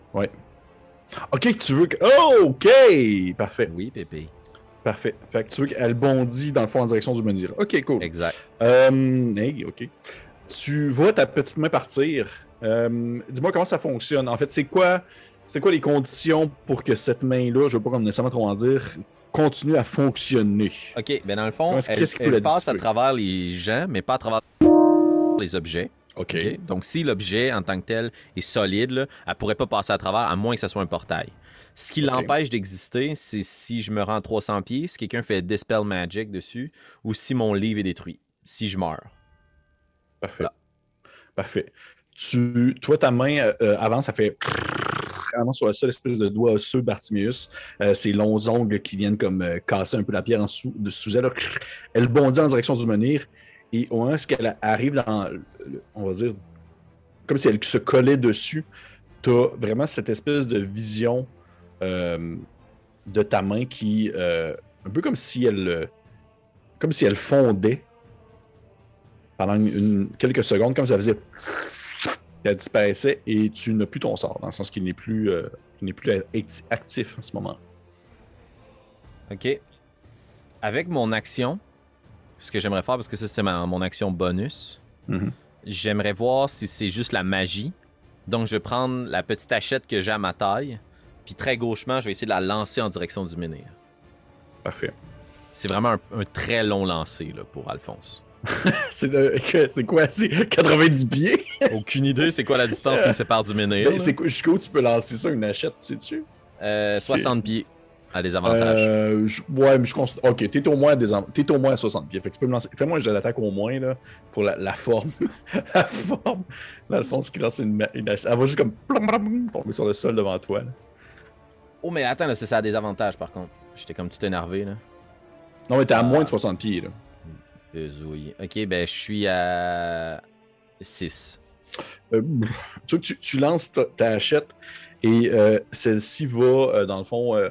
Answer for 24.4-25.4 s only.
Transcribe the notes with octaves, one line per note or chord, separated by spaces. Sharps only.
D#4 F4 D5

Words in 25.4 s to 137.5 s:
les objets. Ok. Donc, si l'objet, en tant que tel, est solide, là, elle pourrait pas passer à travers, à moins que ce soit un portail. Ce qui l'empêche d'exister, c'est si je me rends 300 pieds, si quelqu'un fait Dispel Magic dessus, ou si mon livre est détruit, si je meurs. Parfait. Parfait. Tu, toi, ta main euh, euh, avance, ça fait vraiment sur le seul espèce de doigt osseux Bartimius. Euh, ces longs ongles qui viennent comme euh, casser un peu la pierre en dessous, de sous elle. Elle bondit en direction du menhir et au moment où elle arrive dans, on va dire, comme si elle se collait dessus, tu as vraiment cette espèce de vision euh, de ta main qui, euh, un peu comme si elle, comme si elle fondait pendant une- quelques secondes, comme ça faisait. Elle disparaissait et tu n'as plus ton sort, dans le sens qu'il n'est plus, euh, n'est plus acti- actif en ce moment. OK. Avec mon action, ce que j'aimerais faire, parce que ça, c'est mon action bonus, Mhm. j'aimerais voir si c'est juste la magie. Donc, je vais prendre la petite hachette que j'ai à ma taille, puis très gauchement, je vais essayer de la lancer en direction du menhir. Parfait. C'est vraiment un, un très long lancer là, pour Alphonse. C'est que- c'est quoi? C'est 90 pieds? Aucune idée, c'est quoi la distance qui me sépare du menhir? Ben, Jusqu'où tu peux lancer ça, une hachette, sais-tu? Euh, 60 pieds à des avantages. Euh, je- ouais, mais je considère. Ok, t'es au moins à des au moins à 60 pieds. Fait que tu peux me lancer. Fais-moi un jet d'attaque au moins, là, pour la, la forme. la forme. L'Alphonse qui lance une, une hachette. Elle va juste comme plom, plom, plom, tomber sur le sol devant toi. là. Oh, mais attends, là, c'est ça à des avantages par contre. J'étais comme tout énervé là. Non, mais t'es à Ah. moins de 60 pieds, là. Euh. Ok, ben je suis à 6. Euh, tu, tu, tu lances ta, hachette et euh, celle-ci va, euh, dans le fond,